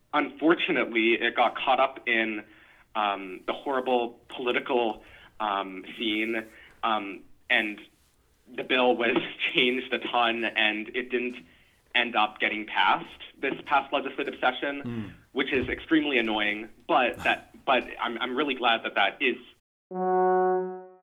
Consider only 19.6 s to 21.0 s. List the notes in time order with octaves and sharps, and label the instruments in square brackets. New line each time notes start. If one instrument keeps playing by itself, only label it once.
[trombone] F#3